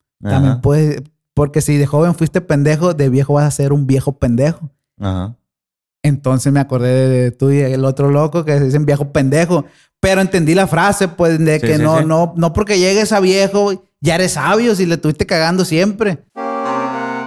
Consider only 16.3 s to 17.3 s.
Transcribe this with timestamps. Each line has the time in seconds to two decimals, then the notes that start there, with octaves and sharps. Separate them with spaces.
16.36 A#3 C#4 G4
16.65 C3
16.93 A#3 F#5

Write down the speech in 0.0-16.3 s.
También puedes, porque si de joven fuiste pendejo, de viejo vas a ser un viejo pendejo. Ajá. Entonces me acordé de, tú y el otro loco que se dicen viejo pendejo. Pero entendí la frase, pues, de Sí, que sí, no, sí. no, no porque llegues a viejo, ya eres sabio si le estuviste cagando siempre.